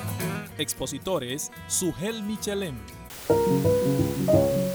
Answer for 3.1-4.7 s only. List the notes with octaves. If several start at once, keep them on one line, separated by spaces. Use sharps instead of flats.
C#2 A#4
C#3 F#3
C#2 B4
C#3 F#3
C#2
C#3 F#3
D#5
C#2 C#5
C#3 F#3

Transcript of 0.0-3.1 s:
Expositores Sugel Michelem,